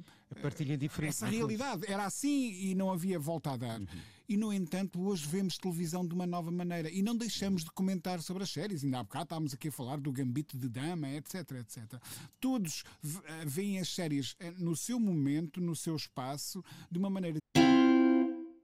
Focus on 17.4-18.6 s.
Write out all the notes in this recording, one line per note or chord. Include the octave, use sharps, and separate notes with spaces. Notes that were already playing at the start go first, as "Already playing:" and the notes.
C4 E4 F4 C5 F5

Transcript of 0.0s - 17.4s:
A partilha diferente. essa realidade. Era assim e não havia volta a dar. E, no entanto, hoje vemos televisão de uma nova maneira e não deixamos de comentar sobre as séries. Ainda há bocado estávamos aqui a falar do Gambito de Dama, etc, etc. Todos eh, veem as séries eh, no seu momento, no seu espaço, de uma maneira